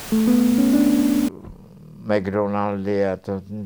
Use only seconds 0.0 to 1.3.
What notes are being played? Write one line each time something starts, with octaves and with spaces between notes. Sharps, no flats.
A3
B3
C#4
D4